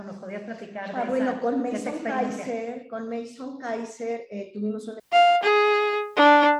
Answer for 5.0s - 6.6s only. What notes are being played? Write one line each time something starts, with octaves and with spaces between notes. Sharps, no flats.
F5
G#4
D4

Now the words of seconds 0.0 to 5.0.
¿Nos podías platicar de ah, Bueno, con Mason Kaiser, con Mason Kaiser eh, tuvimos una